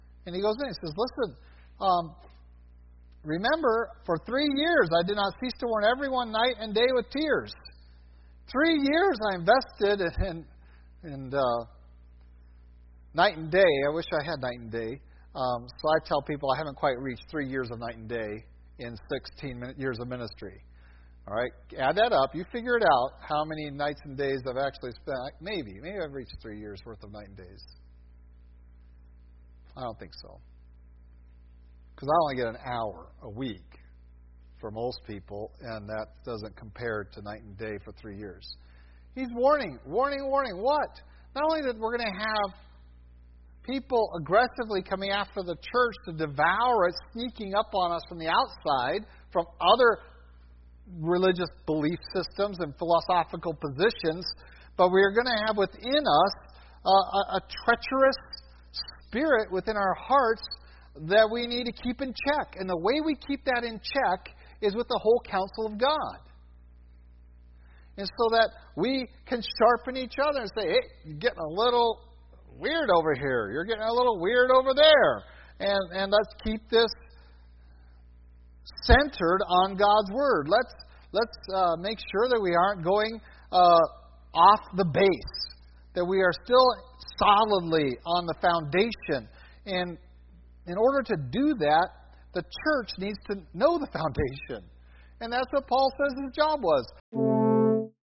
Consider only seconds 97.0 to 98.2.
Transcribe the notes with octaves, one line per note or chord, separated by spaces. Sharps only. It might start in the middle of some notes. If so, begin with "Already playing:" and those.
C3 A3